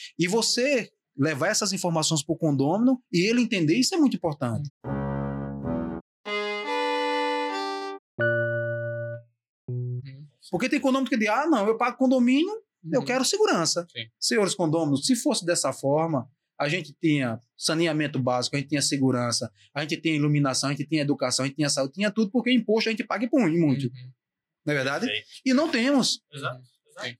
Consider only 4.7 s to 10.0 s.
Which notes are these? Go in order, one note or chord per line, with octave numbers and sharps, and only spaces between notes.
C#2
B1 E2
G#3 G#4
D4 B4
G4
A#2 D5 F#6
B2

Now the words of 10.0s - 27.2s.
Uhum. Porque tem condômino que diz, ah, não, eu pago condomínio, eu Uhum. quero segurança. Sim. Senhores condôminos, se fosse dessa forma, a gente tinha saneamento básico, a gente tinha segurança, a gente tinha iluminação, a gente tinha educação, a gente tinha saúde, tinha tudo, porque imposto a gente paga e põe muito, Uhum. não é verdade? Perfeito. E não temos. Exato.